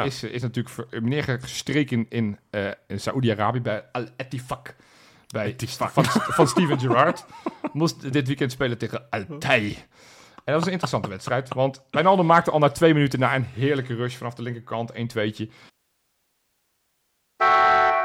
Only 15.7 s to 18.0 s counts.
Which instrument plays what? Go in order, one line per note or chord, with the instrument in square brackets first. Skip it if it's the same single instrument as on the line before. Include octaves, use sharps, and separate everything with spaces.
[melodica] F#4 A4 E5 G5